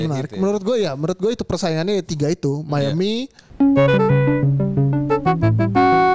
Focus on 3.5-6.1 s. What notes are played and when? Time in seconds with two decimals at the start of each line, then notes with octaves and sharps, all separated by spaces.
3.60 C#4
3.77 C#3 C#5
3.88 B4
3.93 G3
3.99 A4
4.09 C#3 B4
4.27 D4
4.43 C#3
4.60 G3
4.77 C#3
4.93 D4
5.10 C#4 A4
5.26 E3 F#4
5.43 A2 E4
5.59 G3 E4
5.76 C#4 F#4
5.92 E3